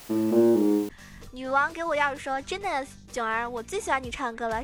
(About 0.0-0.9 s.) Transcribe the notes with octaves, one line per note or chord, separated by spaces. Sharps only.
A2
A#2
G#2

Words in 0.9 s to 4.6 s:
女王给我钥匙说：“真的，囧儿，我最喜欢你唱歌了。